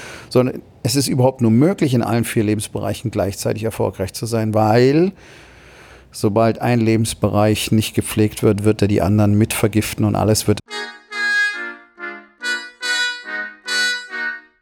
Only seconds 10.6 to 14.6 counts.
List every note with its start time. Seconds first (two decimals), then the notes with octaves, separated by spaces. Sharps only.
10.69 A#3 D#4 F#4 G#4
11.11 A#3 F4 G#4
11.53 A#3 D4 F4
11.97 G#3 D4 F4
12.39 A#3 D4 F4 B4
12.81 B3 D#4 F#4 B4
13.24 G#3 B3 D#4 F#4
13.66 G#3 D4 F#4 B4
14.09 A#3 D#4 F#4